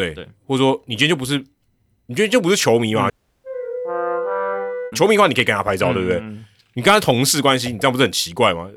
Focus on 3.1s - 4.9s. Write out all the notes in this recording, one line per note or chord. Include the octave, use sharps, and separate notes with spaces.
C5
B4
A#4
B4
F3
G3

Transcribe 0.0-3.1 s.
对对，或者说你今天就不是，你今天就不是球迷嘛？